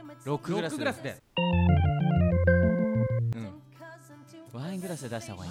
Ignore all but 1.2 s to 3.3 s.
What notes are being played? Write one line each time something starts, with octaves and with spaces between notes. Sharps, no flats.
F3 A#5
F2 A5
D3 F5
G5
D3 F5
F3 G5
F5
F2 D#5
F2 C5
F3 C5
A3
A3
A#2
A#2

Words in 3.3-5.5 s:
うんワイングラスで出した方がいい。